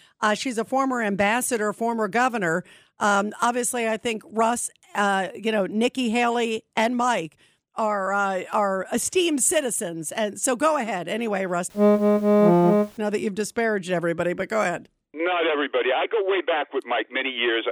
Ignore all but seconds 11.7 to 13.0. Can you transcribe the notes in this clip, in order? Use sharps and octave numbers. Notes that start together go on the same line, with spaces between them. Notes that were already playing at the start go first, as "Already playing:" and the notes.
G#3
G#3
G#3
F3
G#3